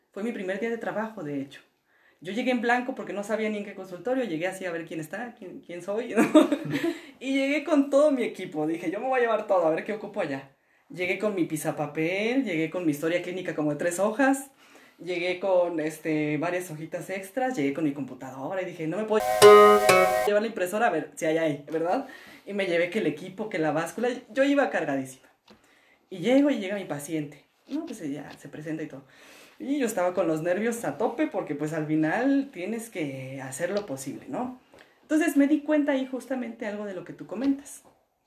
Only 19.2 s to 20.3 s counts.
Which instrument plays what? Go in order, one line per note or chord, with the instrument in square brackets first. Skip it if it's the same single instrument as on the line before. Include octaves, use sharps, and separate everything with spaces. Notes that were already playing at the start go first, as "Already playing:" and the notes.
Already playing: [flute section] C5 D#5 F#5
[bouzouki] G#3
F#3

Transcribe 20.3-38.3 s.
llevar la impresora a ver si hay ahí, ¿verdad? Y me llevé que el equipo, que la báscula, yo iba cargadísima. Y llego y llega mi paciente. No, pues ya se presenta y todo. Y yo estaba con los nervios a tope porque pues al final tienes que hacer lo posible, ¿no? Entonces me di cuenta ahí justamente algo de lo que tú comentas,